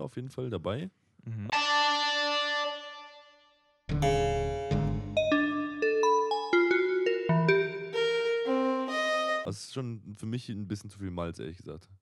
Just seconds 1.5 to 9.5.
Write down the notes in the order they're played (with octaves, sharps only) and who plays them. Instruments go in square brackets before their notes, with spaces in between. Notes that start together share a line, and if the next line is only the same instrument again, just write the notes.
[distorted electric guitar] D5 A5
[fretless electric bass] D#1 D3
[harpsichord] C#3
[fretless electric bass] G1 G#2 D3
[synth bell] D#5
D4
A4
B5
G#5
F4
F#4
A#4
E3
G4
[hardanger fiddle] A#4
C4
D#5